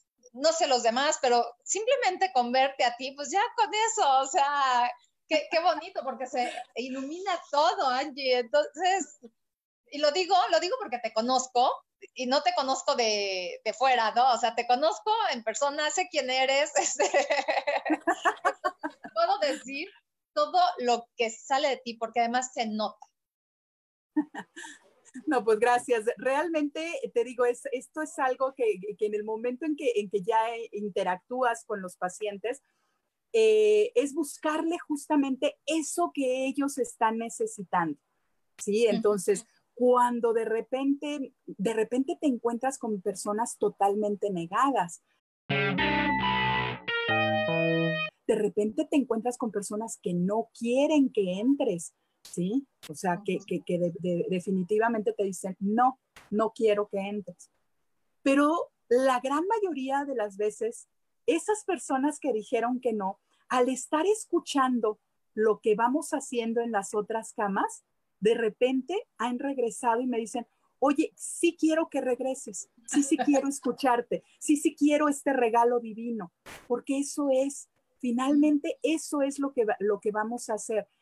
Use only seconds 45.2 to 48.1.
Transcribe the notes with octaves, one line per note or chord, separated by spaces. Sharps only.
C#3 G3
C2 D4 D#4 A5 B6
B1 B5
A#4 F6
A2 D#5 G5
E3